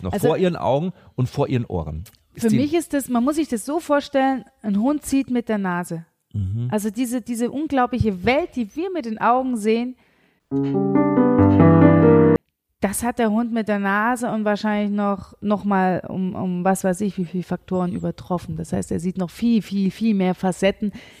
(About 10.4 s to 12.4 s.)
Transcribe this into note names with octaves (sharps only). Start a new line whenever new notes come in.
C#3
G3
D4
B3
G2
E3
D4
A#3